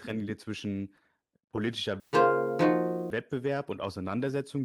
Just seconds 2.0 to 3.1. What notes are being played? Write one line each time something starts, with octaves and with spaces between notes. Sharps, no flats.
C#3 A#3 F4 C5
F3 D#4 F#4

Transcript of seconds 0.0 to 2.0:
Trennlinie zwischen politischer